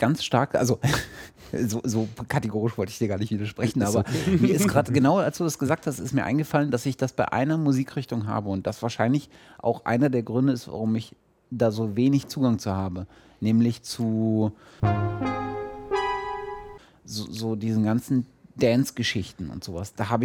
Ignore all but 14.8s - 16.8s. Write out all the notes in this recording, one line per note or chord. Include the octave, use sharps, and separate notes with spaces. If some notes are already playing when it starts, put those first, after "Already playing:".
G#2 F4
C4 G#4
G4 G#4 G#5 B5